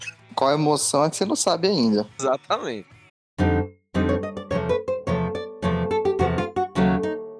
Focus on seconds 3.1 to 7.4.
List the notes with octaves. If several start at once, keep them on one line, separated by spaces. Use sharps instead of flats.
F2 D3 G3 C4 D#4
F2 D3 G3 C4 D#4 D#5
C#5
D#5
D5
E2 C3 F3 A3 C#5
B4
C5
E2 C3 F3 A3 C#5
D5
E2 C3 F3 A3 C#5
A4
G4
E2 C3 F3 A3 F#4
F4
F#4
D#2 C#3 F#3 A3 C#4
D#4